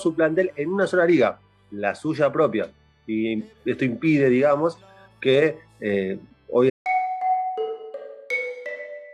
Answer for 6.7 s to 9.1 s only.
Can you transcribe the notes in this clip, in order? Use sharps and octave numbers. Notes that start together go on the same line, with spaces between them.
F#5 C#7
F#5
A4
C#5
B4 C#7
D5 B6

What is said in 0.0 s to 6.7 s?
su plantel en una sola liga, la suya propia. Y esto impide, digamos, que eh, hoy